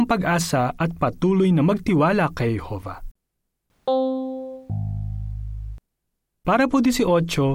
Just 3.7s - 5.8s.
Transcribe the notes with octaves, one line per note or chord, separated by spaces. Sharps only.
C4
G#1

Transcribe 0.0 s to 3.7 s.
pag-asa at patuloy na magtiwala kay Jehovah.